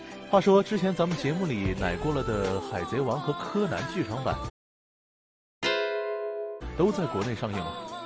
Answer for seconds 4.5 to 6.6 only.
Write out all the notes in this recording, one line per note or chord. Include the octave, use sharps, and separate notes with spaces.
F4 G#4 B4 C5 E5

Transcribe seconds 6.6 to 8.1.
都在国内上映了，